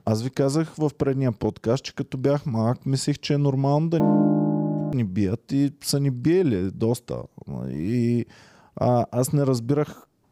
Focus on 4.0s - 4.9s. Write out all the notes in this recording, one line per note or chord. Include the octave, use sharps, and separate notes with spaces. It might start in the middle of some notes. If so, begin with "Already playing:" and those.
Already playing: D#3 G#3 D4 F4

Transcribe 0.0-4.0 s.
Аз ви казах в предния подкаст, че като бях малък, мислех, че е нормално да